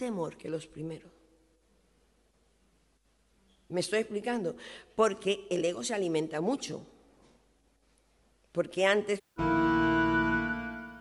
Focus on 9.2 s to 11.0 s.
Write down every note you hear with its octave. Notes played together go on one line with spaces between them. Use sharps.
A#1 D#3 A3 A#3 E4 F#6